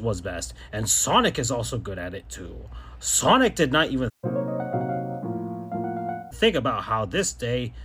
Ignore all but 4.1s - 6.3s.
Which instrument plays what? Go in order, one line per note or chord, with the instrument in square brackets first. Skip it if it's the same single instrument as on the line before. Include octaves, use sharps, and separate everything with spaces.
[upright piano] C3 F#3 A#3 D#4 F#4 [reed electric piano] C5
[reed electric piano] C#5
D#5
F#5
[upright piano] C3 F#3 A#3 D#4 F#4 [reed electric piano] F5
[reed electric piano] F#5
F5
[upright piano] A2 F3 A#3 F4
[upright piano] A2 F3 A#3 F4 [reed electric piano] F5
[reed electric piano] F#5
F5
F#5